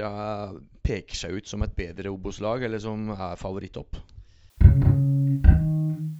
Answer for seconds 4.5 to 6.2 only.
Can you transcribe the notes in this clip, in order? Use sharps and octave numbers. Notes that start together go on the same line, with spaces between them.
C#3
C#3
D#3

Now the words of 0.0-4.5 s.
er, peker seg ut som et bedre Obos-lag, eller som er favoritt opp?